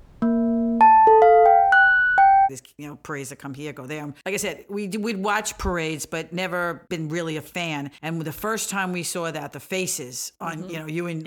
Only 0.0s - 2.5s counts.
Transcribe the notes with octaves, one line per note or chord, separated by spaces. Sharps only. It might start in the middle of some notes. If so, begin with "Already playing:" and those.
A#3
A5
A4
F5
G5
F#6
G5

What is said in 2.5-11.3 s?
these you know parades that come here, go there. Like I said, we we'd watch parades, but never been really a fan. And the first time we saw that, the faces on you know you and Mm-hmm.